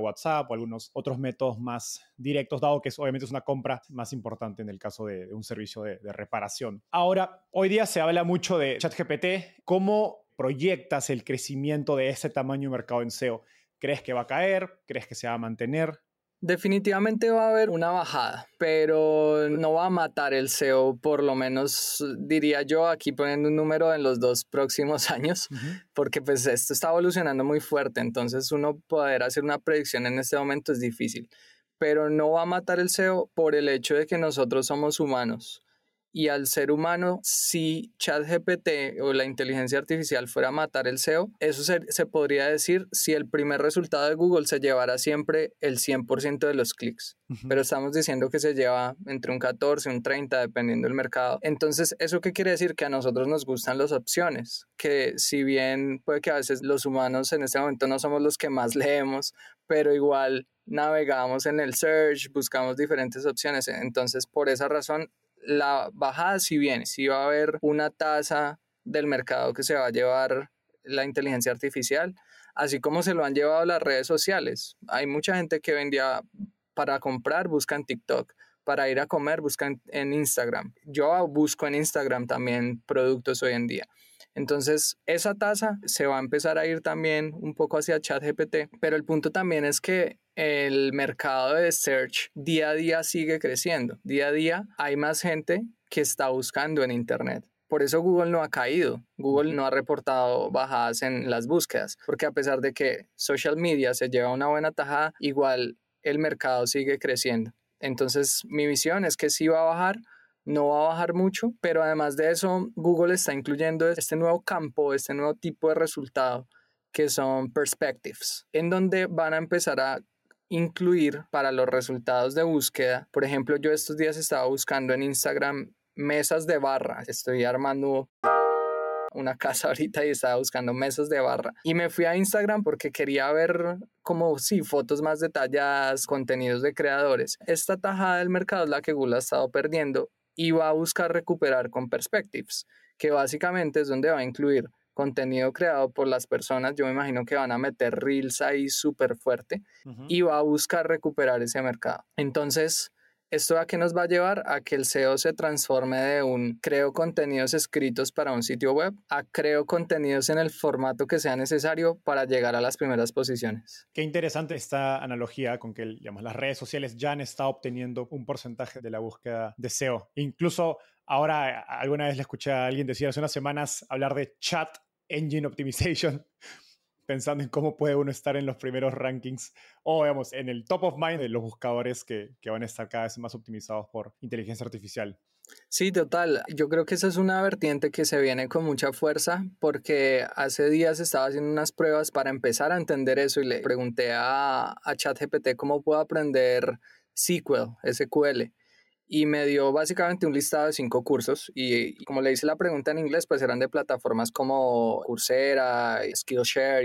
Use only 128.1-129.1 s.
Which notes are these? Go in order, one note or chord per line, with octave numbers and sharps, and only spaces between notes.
G4 A#4 D#5 F5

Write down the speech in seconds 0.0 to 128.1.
WhatsApp o algunos otros métodos más directos, dado que es, obviamente es una compra más importante en el caso de, un servicio de, de reparación. Ahora, hoy día se habla mucho de ChatGPT. ¿Cómo proyectas el crecimiento de ese tamaño de mercado en SEO? ¿Crees que va a caer? ¿Crees que se va a mantener? Definitivamente va a haber una bajada, pero no va a matar el SEO, por lo menos diría yo, aquí poniendo un número en los dos próximos años, porque pues esto está evolucionando muy fuerte, entonces uno poder hacer una predicción en este momento es difícil, pero no va a matar el SEO por el hecho de que nosotros somos humanos y al ser humano, si ChatGPT o la inteligencia artificial fuera a matar el SEO, eso se, podría decir si el primer resultado de Google se llevara siempre el 100% de los clics. Pero estamos diciendo que se lleva entre un 14, un 30, dependiendo del mercado. Entonces, ¿eso qué quiere decir? Que a nosotros nos gustan las opciones, que si bien puede que a veces los humanos en este momento no somos los que más leemos, pero igual navegamos en el search, buscamos diferentes opciones. Entonces, por esa razón, la bajada si viene, si va a haber una tasa del mercado que se va a llevar la inteligencia artificial, así como se lo han llevado las redes sociales. Hay mucha gente que vendía para comprar, busca en TikTok, para ir a comer, busca en, Instagram. Yo busco en Instagram también productos hoy en día. Entonces, esa tasa se va a empezar a ir también un poco hacia ChatGPT, pero el punto también es que el mercado de search día a día sigue creciendo. Día a día hay más gente que está buscando en Internet. Por eso Google no ha caído. Google no ha reportado bajadas en las búsquedas, porque a pesar de que social media se lleva una buena tajada, igual el mercado sigue creciendo. Entonces, mi visión es que sí va a bajar, no va a bajar mucho, pero además de eso, Google está incluyendo este nuevo campo, este nuevo tipo de resultado que son perspectives, en donde van a empezar a incluir para los resultados de búsqueda. Por ejemplo, yo estos días estaba buscando en Instagram mesas de barra. Estoy armando